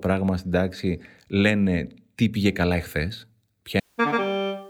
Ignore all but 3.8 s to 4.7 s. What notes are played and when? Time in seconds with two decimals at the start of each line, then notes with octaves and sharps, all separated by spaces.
3.99 A#3
4.06 D3
4.12 A#3
4.18 G3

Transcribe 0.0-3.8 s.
πράγμα στην τάξη λένε τι πήγε καλά εχθές, ποια